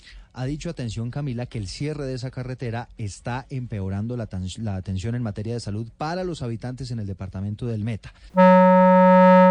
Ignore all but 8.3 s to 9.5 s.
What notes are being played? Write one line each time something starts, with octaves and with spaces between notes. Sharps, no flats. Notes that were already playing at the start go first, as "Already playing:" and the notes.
F#3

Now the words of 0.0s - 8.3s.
Ha dicho, atención Camila, que el cierre de esa carretera está empeorando la, atención en materia de salud para los habitantes en el departamento del Meta,